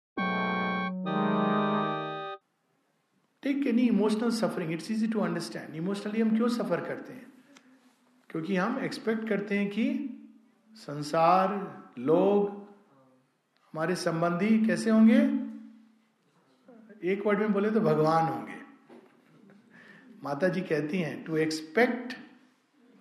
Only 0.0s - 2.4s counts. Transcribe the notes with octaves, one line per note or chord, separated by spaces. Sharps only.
G#2 B2 F#3 A3 G5 C#6
D#3 G#3 A3 G4 D5 D#6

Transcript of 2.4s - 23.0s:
Take any emotional suffering it's easy to understand emotionally हम क्यों सफ़र करते हैं? क्योंकि हम एक्सपेक्ट करते हैं कि संसार, लोग हमारे संबंधी कैसे होंगे? एक वर्ड में बोले तो भगवान होंगे। माता जी कहती हैं to expect